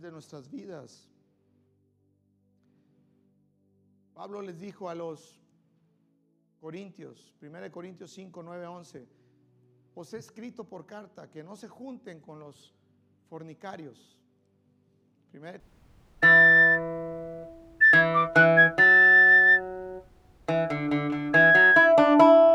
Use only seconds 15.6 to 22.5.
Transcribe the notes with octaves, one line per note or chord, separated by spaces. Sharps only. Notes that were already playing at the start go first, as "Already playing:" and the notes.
E3 A6
A6
E3 G#6
D6
E3 F#6
G#6
F#3 A6
E3
D3
D3
D3
E3 G#6
F#3
E4
D4
E4